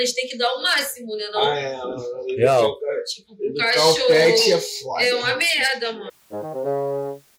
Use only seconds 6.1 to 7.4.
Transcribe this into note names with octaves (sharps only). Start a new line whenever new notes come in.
G#2
D#3
C3
C#3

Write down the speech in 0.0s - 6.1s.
A gente tem que dar o máximo, né? Não? Ah, é. Real. Tipo, o cachorro. é, foda, é uma merda, mano.